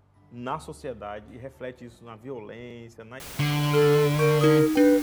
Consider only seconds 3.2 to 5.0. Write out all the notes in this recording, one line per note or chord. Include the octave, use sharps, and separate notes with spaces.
D3
A4 F6
A#4 C#6 G6 D7
D#4 A#4 D#6
D4 B4 G5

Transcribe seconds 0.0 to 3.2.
na sociedade e reflete isso na violência, na